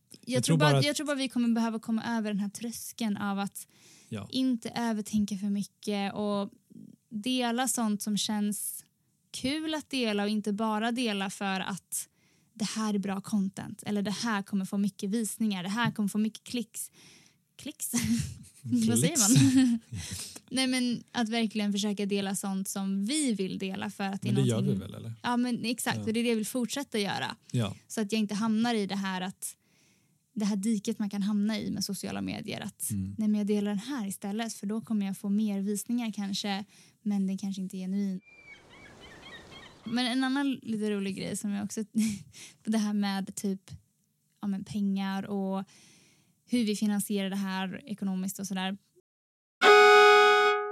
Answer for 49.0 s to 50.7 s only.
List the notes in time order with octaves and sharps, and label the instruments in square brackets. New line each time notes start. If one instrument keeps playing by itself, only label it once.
[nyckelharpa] G#4 F#5